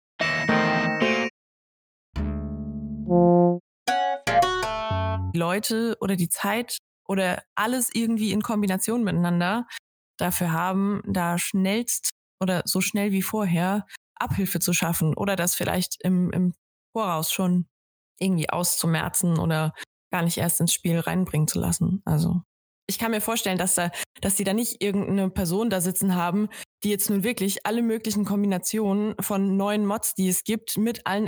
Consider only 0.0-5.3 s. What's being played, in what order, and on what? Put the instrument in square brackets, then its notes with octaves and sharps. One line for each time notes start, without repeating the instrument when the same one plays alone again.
[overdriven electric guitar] D#2 E3 [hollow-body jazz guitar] E5 [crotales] A#6 C#7 E7
[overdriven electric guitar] E2 F3 [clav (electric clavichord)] D#3 C4 G5 [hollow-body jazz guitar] A3
[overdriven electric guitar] A#2 [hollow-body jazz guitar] A3 F#4 C5 [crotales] D7 D#7 F7
[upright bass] D2 G#3
[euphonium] F3
[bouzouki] C#4 F#5
[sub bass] D1 [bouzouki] A#2 F3 G#3
[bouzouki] F#4
A3
[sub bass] F#2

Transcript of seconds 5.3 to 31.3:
Leute oder die Zeit oder alles irgendwie in Kombination miteinander dafür haben, da schnellst oder so schnell wie vorher Abhilfe zu schaffen oder das vielleicht im, im Voraus schon irgendwie auszumerzen oder gar nicht erst ins Spiel reinbringen zu lassen. Also ich kann mir vorstellen, dass da, dass die da nicht irgendeine Person da sitzen haben, die jetzt nun wirklich alle möglichen Kombinationen von neuen Mods, die es gibt, mit allen